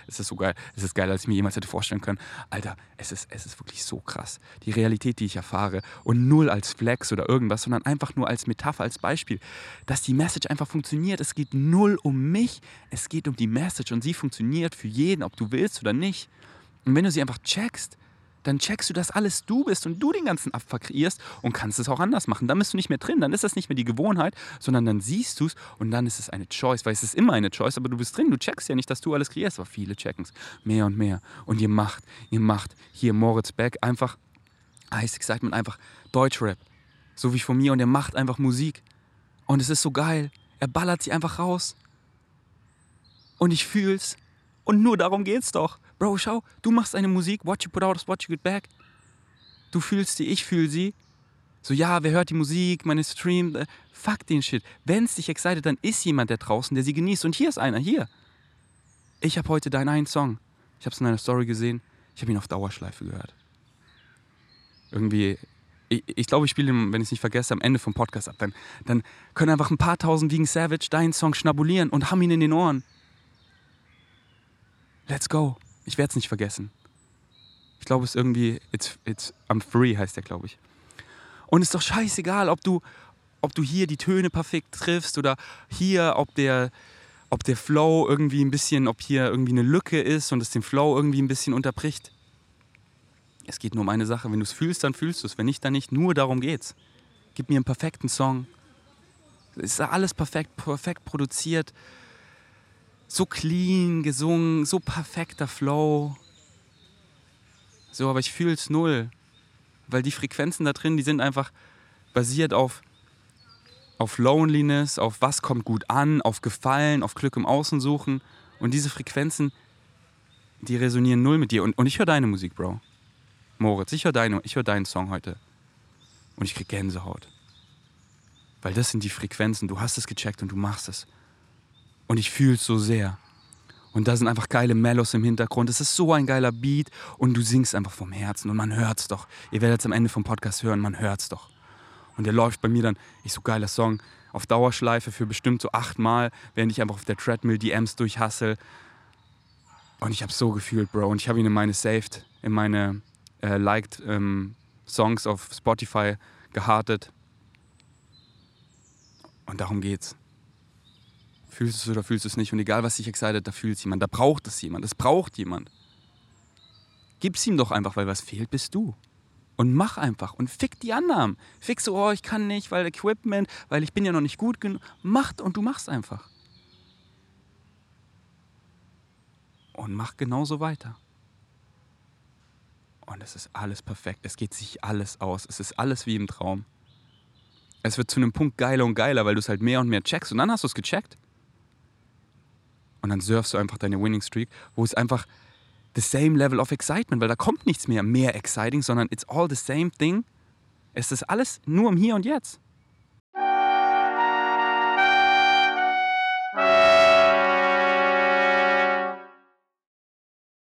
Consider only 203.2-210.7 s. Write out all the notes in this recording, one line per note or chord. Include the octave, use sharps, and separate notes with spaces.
A#3 D4 F#4 G5
A#5
A#5
G5
F#5
G3 C#4 F#4 E5